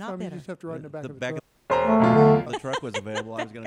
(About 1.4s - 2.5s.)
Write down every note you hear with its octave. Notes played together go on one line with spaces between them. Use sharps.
E1 C5 A#5
A3
B1 E2 B2 F4
D3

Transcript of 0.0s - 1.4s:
Not time. bitter. You just have to ride in the back the of the back truck.